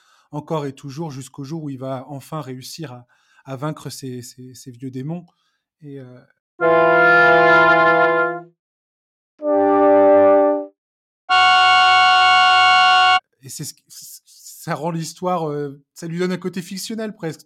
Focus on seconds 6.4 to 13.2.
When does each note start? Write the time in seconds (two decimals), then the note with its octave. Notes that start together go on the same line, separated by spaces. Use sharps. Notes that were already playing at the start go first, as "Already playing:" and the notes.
6.62 E3 F4
9.42 D4 G4 D5
11.30 F#5 C#6 F6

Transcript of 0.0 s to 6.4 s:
encore et toujours jusqu'au jour où il va enfin réussir à à vaincre ces, ces, vieux démons. Et, euh,